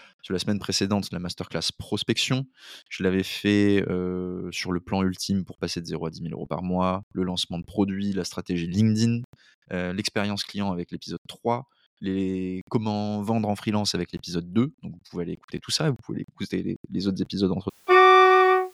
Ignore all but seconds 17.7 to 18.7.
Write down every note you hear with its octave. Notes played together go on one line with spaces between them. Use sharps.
F#4 D6